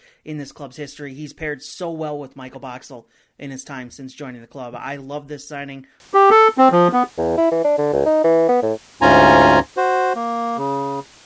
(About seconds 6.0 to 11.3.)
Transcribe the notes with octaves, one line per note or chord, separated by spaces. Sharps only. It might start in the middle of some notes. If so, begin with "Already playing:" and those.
G4
A4
C4
F3
B3
E2
E4
E3
D4
D3
C#2
D#4
E3
B3
A2
D2 G#2 C#4 F4 G#5 A#5
F#4 C5
A#3
C#3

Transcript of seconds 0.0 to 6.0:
in this club's history. He's paired so well with Michael Boxall in his time since joining the club. I love this signing.